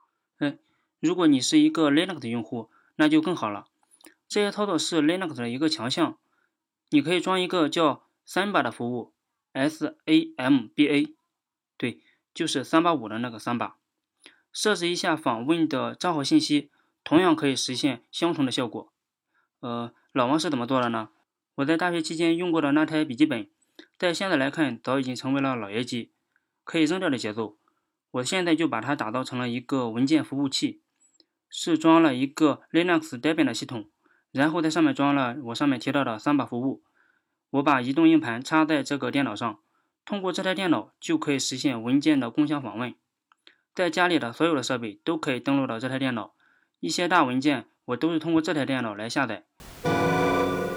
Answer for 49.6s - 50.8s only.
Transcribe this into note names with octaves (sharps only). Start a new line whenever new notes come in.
F#2 A2 D3 E3 B3 B4 F5 D6
F3 G#3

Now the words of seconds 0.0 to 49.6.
哎，如果你是一个 Linux 的用户，那就更好了。这些操作是 Linux 的一个强项。你可以装一个叫 Samba 的服务，S A M B A，对，就是三八五的那个 Samba。设置一下访问的账号信息，同样可以实现相同的效果。呃，老王是怎么做的呢？我在大学期间用过的那台笔记本，在现在来看早已经成为了老爷机，可以扔掉的节奏。我现在就把它打造成了一个文件服务器，是装了一个 Linux Debian 的系统，然后在上面装了我上面提到的三把服务。我把移动硬盘插在这个电脑上，通过这台电脑就可以实现文件的共享访问。在家里的所有的设备都可以登录到这台电脑，一些大文件我都是通过这台电脑来下载，